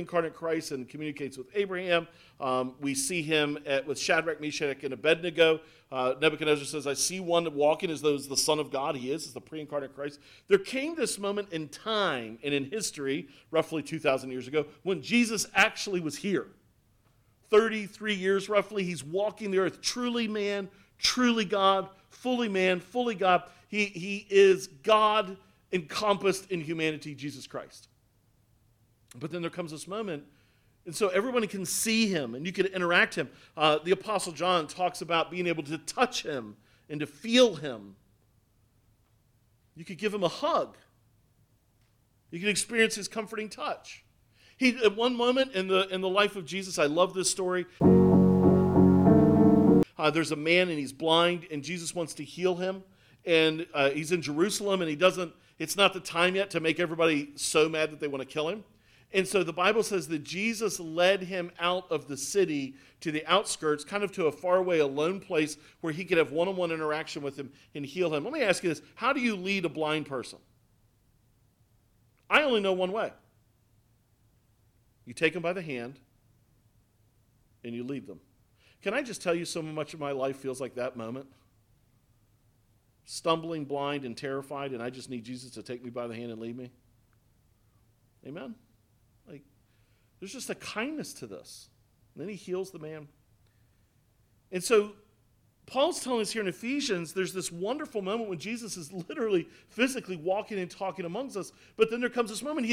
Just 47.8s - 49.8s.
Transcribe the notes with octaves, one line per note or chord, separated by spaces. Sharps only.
F#1 F#2 F#3 A#3
F#1 F#2 F#3 A#3
F#1 F#2 F#3
F#1 F#2 F#3
G2 D#3 A3
G2 D#3 A3
D3 F#3 A#3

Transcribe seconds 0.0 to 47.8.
incarnate Christ and communicates with Abraham. Um, we see him at, with Shadrach, Meshach, and Abednego. Uh, Nebuchadnezzar says, I see one walking as though he's the Son of God. He is, is the pre incarnate Christ. There came this moment in time and in history, roughly 2,000 years ago, when Jesus actually was here. 33 years roughly. He's walking the earth, truly man, truly God, fully man, fully God. He, he is God encompassed in humanity, Jesus Christ. But then there comes this moment, and so everyone can see him and you can interact him. Uh, the Apostle John talks about being able to touch him and to feel him. You could give him a hug. You could experience his comforting touch. He, at one moment in the, in the life of Jesus, I love this story.